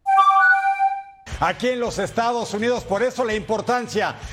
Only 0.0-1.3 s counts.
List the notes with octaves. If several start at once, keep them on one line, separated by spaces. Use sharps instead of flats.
G5
D6
G5
F#6
G5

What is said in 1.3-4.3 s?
aquí en los Estados Unidos. Por eso la importancia,